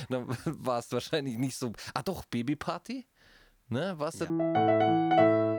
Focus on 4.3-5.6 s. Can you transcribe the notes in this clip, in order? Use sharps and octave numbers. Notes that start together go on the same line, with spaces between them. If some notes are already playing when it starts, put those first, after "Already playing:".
Already playing: E3
E5
A2 F#5
E5
F#5
E3
F#5
A2 E5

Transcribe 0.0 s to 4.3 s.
Dann war es wahrscheinlich nicht so. Ah doch, Babyparty? Ne, warst du Ja.